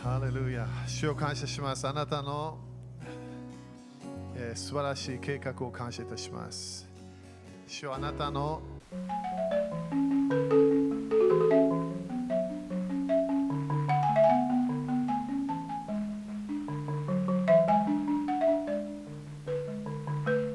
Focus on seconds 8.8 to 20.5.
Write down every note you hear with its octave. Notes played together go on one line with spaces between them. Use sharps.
F#3
A3 G#5
F#5
F#3
E5
A3 D5
E3
C#4
C#4
D3 B4
C#4 A4
C#4
A3
A3 A4
F#4
E3 G#4
A4
C#4 E5
E3
F#3
B3
F#3 E5
D4
F#3
C#4
C#4 E5
C#4
D3
D3
D3 F#5
G#5
A3
E5
G#5
B3 F#5
B3
D3
B3
A3 G#5
C#4
E3 A5
A3 G#5
G#3
G#3
G#3
D4
D3
D3
F#3
F#3
E3 E5
G#3 G#5
D4
D4
D4 F#5
E5
D4
G#3 D5
D4
D3
D3
D3 B4
G#3
D3
D3
A3 B4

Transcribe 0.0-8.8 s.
ハレルヤ、主を感謝します。あなたの、えー、素晴らしい計画を感謝いたします。主はあなたの